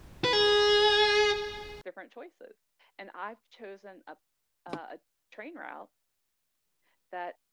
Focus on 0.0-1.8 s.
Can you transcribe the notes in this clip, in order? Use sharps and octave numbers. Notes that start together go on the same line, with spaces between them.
B4
G#4